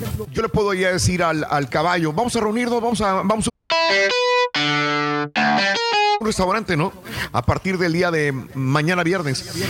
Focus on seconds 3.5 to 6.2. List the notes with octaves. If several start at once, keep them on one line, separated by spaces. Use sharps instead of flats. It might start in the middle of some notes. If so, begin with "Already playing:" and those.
E4
G3
B4
D3
D2
G3
A#4
G#4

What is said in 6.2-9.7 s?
un restaurante, ¿no? A partir del día de mañana viernes.